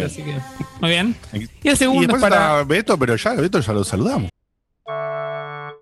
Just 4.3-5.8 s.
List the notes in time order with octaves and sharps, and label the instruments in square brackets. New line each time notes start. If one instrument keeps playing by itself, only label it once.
[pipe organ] D3 C#6 [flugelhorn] E5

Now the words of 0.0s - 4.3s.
así que. Muy bien. Y Y el segundo es después para. está Beto, pero ya Beto ya lo saludamos.